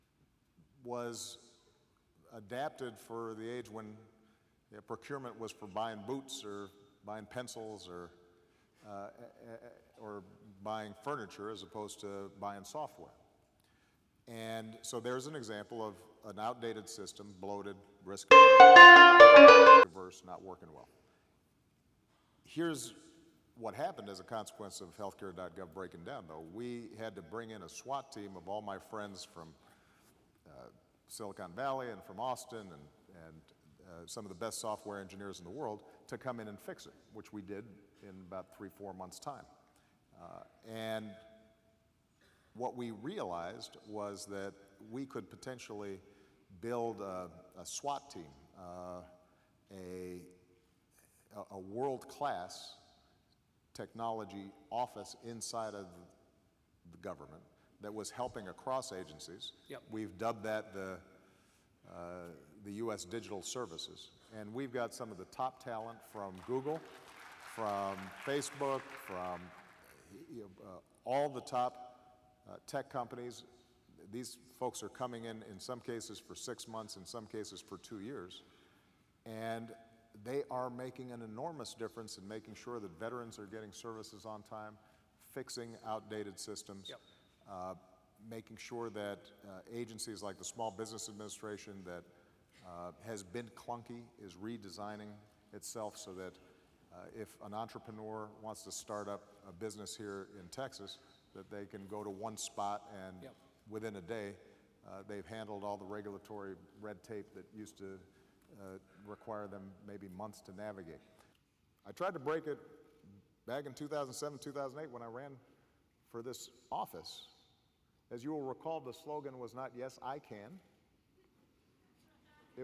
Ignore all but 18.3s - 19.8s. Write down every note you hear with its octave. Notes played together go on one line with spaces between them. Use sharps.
C5
F#5
F4
F4
D5
C#4
B4
C5